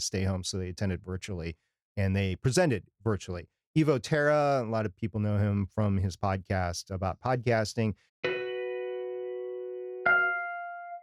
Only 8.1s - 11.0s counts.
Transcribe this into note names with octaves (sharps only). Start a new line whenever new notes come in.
F#4 B4
F5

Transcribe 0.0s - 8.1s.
stay home, so they attended virtually and they presented virtually. Evo Terra, a lot of people know him from his podcast about podcasting,